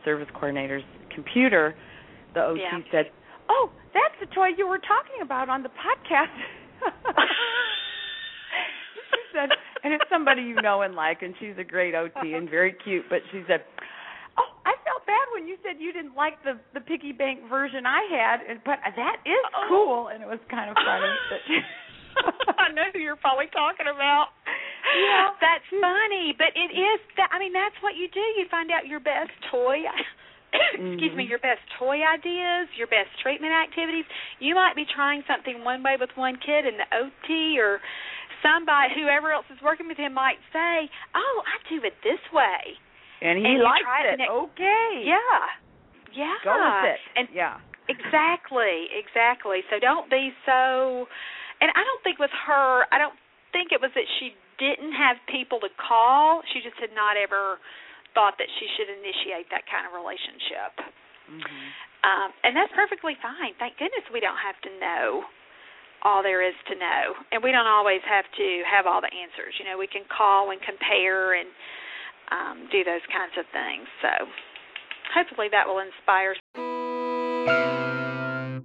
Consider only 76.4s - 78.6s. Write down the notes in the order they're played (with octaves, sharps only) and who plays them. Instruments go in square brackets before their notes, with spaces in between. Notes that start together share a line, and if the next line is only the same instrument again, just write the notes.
[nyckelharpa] B3 E4
[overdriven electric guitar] C3 [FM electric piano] E5 F6